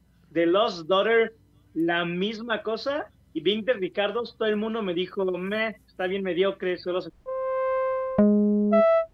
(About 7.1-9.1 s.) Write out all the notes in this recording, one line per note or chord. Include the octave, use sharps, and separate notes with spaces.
C5
G#3
E5